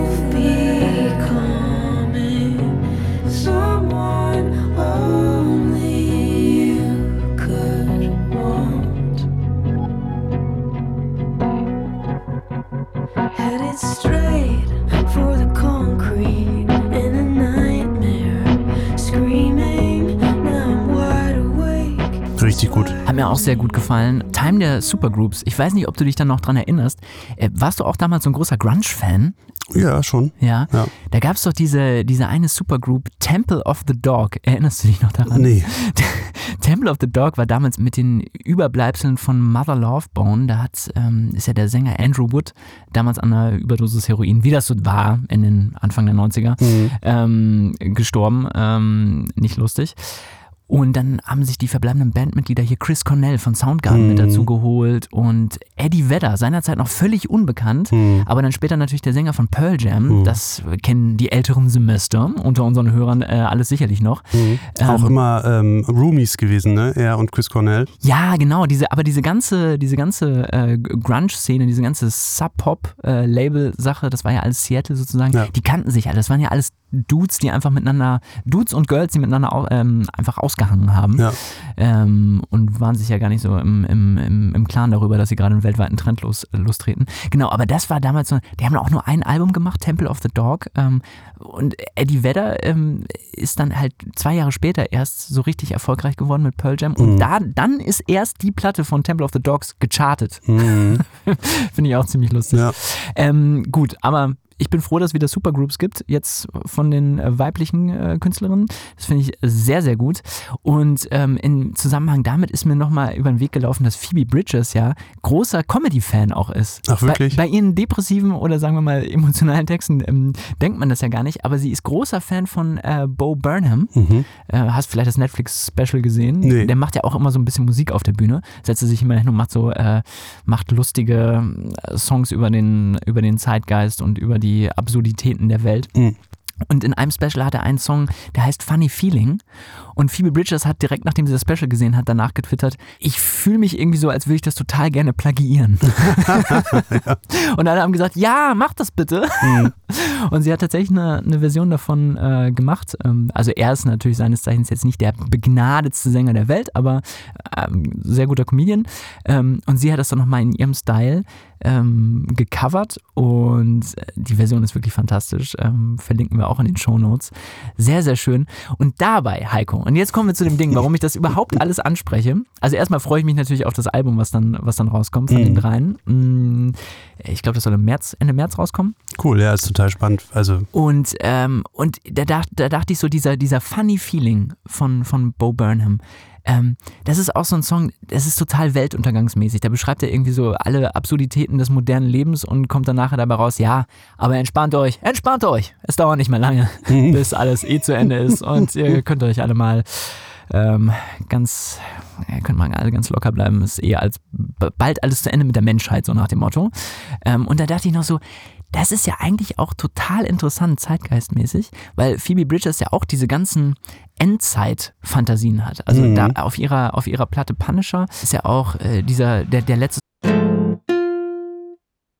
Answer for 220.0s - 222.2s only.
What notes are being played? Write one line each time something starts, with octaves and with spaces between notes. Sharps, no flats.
G#2 F3 F#3 G#3 A3
F4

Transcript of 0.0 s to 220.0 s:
gut. Hat mir auch sehr gut gefallen. Time der Supergroups. Ich weiß nicht, ob du dich dann noch dran erinnerst. Äh, warst du auch damals so ein großer Grunge-Fan? Ja, schon. Ja. Ja. Da gab es doch diese, diese eine Supergroup, Temple of the Dog. Erinnerst du dich noch daran? Nee. Temple of the Dog war damals mit den Überbleibseln von Mother Love Bone. Da hat, ähm, ist ja der Sänger Andrew Wood damals an einer Überdosis Heroin, wie das so war in den Anfang der 90er, ähm, gestorben. Ähm, nicht lustig. Und dann haben sich die verbleibenden Bandmitglieder hier Chris Cornell von Soundgarden mit dazu geholt und Eddie Vedder, seinerzeit noch völlig unbekannt, aber dann später natürlich der Sänger von Pearl Jam. Das kennen die älteren Semester unter unseren Hörern äh, alles sicherlich noch. Auch Ähm, immer ähm, Roomies gewesen, ne? Er und Chris Cornell. Ja, genau, diese, aber diese ganze, diese ganze äh, Grunge-Szene, diese ganze Sub-Pop-Label-Sache, das war ja alles Seattle sozusagen, Ja. die kannten sich alle. Das waren ja alles Dudes, die einfach miteinander, Dudes und Girls, die miteinander ähm, einfach ausgehangen haben. Ja. Ähm, und waren sich ja gar nicht so im, im, im, im Klaren darüber, dass sie gerade einen weltweiten Trend los, lostreten. Genau, aber das war damals so, die haben auch nur ein Album gemacht, Temple of the Dog. Ähm, und Eddie Vedder ähm, ist dann halt zwei Jahre später erst so richtig erfolgreich geworden mit Pearl Jam. Und da, dann ist erst die Platte von Temple of the Dogs gechartet. Mhm. Finde ich auch ziemlich lustig. Ja. Ähm, gut, aber ich bin froh, dass es wieder Supergroups gibt, jetzt von den äh, weiblichen äh, Künstlerinnen. Das finde ich sehr, sehr gut. Und ähm, im Zusammenhang damit ist mir nochmal über den Weg gelaufen, dass Phoebe Bridges ja großer Comedy-Fan auch ist. Ach, wirklich? Bei, bei ihren depressiven oder sagen wir mal emotionalen Texten ähm, denkt man das ja gar nicht, aber sie ist großer Fan von äh, Bo Burnham. Mhm. Äh, hast vielleicht das Netflix-Special gesehen? Nee. Der macht ja auch immer so ein bisschen Musik auf der Bühne. Setzt sich immer hin und macht so, äh, macht lustige äh, Songs über den, über den Zeitgeist und über die Absurditäten der Welt. Mhm. Und in einem Special hat er einen Song, der heißt Funny Feeling. Und Phoebe Bridgers hat direkt, nachdem sie das Special gesehen hat, danach getwittert, ich fühle mich irgendwie so, als würde ich das total gerne plagiieren. Und alle haben gesagt, ja, mach das bitte. Und sie hat tatsächlich eine, eine Version davon äh, gemacht. Ähm, also er ist natürlich seines Zeichens jetzt nicht der begnadetste Sänger der Welt, aber ähm, sehr guter Comedian. Ähm, und sie hat das dann nochmal in ihrem Style ähm, gecovert und äh, die Version ist wirklich fantastisch. Ähm, verlinken wir auch in den Show Notes. Sehr, sehr schön. Und dabei, Heiko, und jetzt kommen wir zu dem Ding, warum ich das überhaupt alles anspreche. Also erstmal freue ich mich natürlich auf das Album, was dann, was dann rauskommt von den dreien. Mm, Ich glaube, das soll im März, Ende März rauskommen. Cool, ja, ist total spannend. Also, Und, ähm, und da, da dachte ich so, dieser, dieser funny Feeling von, von Bo Burnham, Ähm, das ist auch so ein Song, das ist total weltuntergangsmäßig. Da beschreibt er irgendwie so alle Absurditäten des modernen Lebens und kommt dann nachher dabei raus, ja, aber entspannt euch, entspannt euch. Es dauert nicht mehr lange, bis alles eh zu Ende ist und ihr könnt euch alle mal ähm, ganz, ja, könnt mal alle ganz locker bleiben, ist eher als bald alles zu Ende mit der Menschheit, so nach dem Motto. Ähm, und da dachte ich noch so, das ist ja eigentlich auch total interessant, zeitgeistmäßig, weil Phoebe Bridgers ja auch diese ganzen Endzeit-Fantasien hat. Also Mhm. da auf ihrer, auf ihrer Platte Punisher ist ja auch äh, dieser, der, der letzte